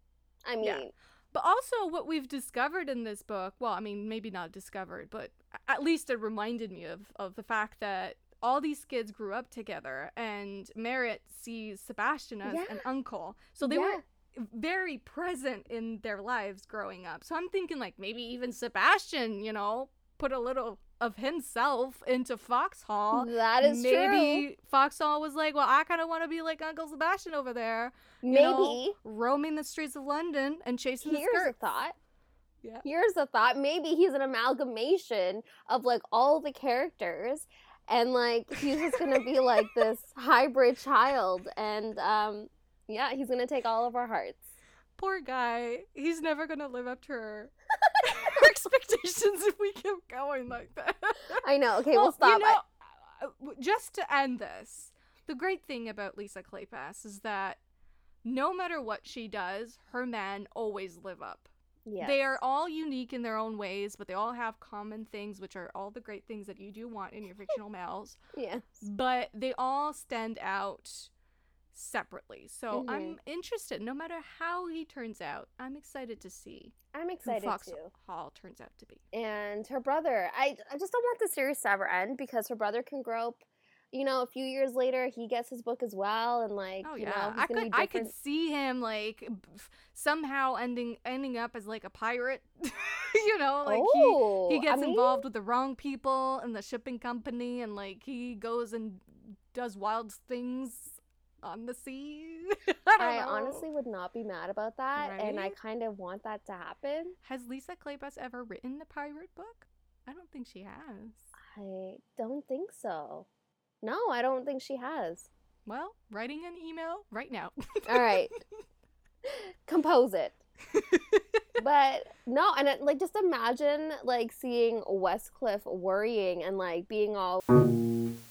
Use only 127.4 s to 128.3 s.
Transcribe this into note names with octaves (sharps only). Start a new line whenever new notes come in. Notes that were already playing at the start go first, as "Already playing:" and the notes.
B2
D3
A#2